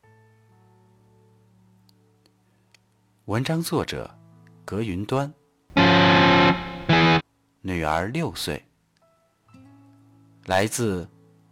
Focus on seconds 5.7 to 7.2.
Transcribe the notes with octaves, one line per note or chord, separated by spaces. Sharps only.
F3 C#4
E3 G#4